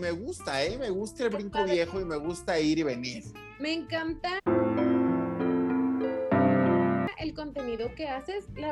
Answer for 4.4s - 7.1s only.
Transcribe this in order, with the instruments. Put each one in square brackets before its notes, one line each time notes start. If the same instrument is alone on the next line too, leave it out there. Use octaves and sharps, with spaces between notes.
[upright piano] F2 A2 [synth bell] F3
[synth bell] C4 F4 D5
F3
C4 F4 A4
C4
A4 C5
[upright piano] G2 C3 [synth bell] F3
[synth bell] A3 F4